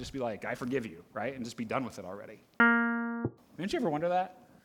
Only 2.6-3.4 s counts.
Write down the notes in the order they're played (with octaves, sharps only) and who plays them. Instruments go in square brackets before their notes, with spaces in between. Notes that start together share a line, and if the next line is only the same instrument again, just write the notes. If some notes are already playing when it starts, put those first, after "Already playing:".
Already playing: [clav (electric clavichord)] A#3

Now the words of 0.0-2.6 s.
just be like, I forgive you, right? And just be done with it already?